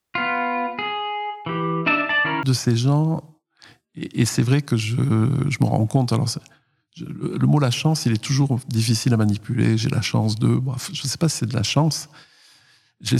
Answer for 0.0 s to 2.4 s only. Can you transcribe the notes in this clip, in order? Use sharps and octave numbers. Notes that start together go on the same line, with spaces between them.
B3 F4
G#4
E3 G4
D4 D#4 D5 E5 A5
D5 A5
D#3 C#4 E4 A#4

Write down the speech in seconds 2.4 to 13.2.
de ces gens et, c'est vrai que je, je me rends compte. Alors, le, mot la chance, il est toujours difficile à manipuler. J'ai la chance de, je ne sais pas si c'est de la chance. J'ai